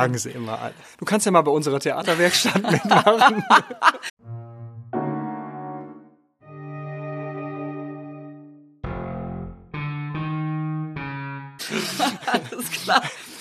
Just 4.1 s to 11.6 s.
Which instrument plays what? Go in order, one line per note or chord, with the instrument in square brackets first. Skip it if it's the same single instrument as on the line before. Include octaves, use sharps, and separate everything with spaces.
[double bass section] A#2
[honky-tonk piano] D3 A3 A#3 C#4 D#4 F#4
[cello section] D3 D4 G4 D#5
[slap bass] F1
D3
D#3
C#3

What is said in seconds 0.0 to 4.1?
sagen sie immer alle. Du kannst ja mal bei unserer Theaterwerkstatt mitmachen.